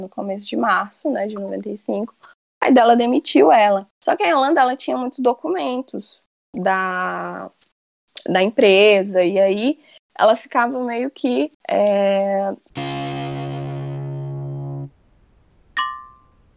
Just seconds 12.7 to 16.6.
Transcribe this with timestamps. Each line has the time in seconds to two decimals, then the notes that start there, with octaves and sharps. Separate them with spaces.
12.77 C#3 F4
15.77 C6 D6 A6 A#6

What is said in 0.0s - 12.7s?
no começo de março, né, de 95. pai dela demitiu ela. Só que a Yolanda, ela tinha muitos documentos da, da empresa, e aí ela ficava meio que é,